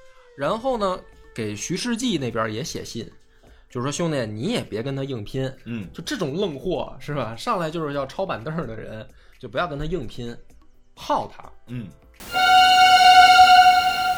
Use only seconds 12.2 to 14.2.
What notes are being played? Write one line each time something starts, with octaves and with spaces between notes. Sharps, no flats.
F#5 F6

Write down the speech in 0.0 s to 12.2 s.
然后呢，给徐世绩那边也写信，就是说兄弟，你也别跟他硬拼。嗯就这种愣货是吧？上来就是要抄板凳的人，就不要跟他硬拼，耗他。嗯